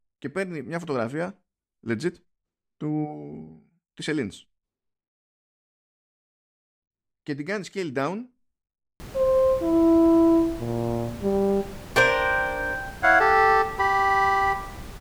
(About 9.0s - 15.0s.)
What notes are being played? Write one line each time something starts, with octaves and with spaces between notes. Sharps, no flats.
C5
E4
A#2
G3
D4 A#4 C5 G5
E4 C#5 F5 F#5
G4 A4
G4 B5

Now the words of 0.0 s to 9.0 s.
και παίρνει μια φωτογραφία legit του, της Ελλήνης και την κάνει scale down.